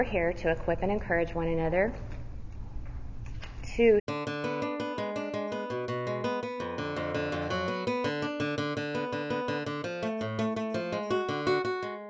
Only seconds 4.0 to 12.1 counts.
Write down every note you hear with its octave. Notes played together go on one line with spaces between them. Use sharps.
D3
D3
B3
D4
B3
G#3
D4
G#3
B3
B2
B2
G#3
B3
B3
F2
D3
F2
D3
F2
F#3
B3
B3
D3
D4
D3
D3
D3
B3
D3
B3
D3
D3
F3
A3
A2
A3
A3
F3
G#3
F#4
D3
F#4
F#4
G#3